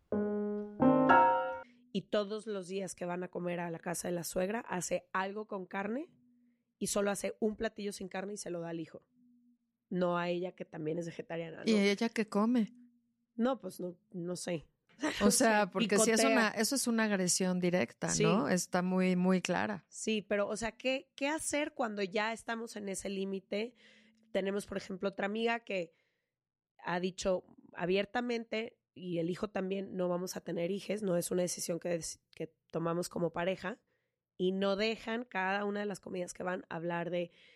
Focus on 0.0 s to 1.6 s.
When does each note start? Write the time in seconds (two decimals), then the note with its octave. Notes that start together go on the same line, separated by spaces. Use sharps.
0.12 G#3
0.80 D#3 C4 D4
1.09 C5 F#5 A#5 E6 F6 G#6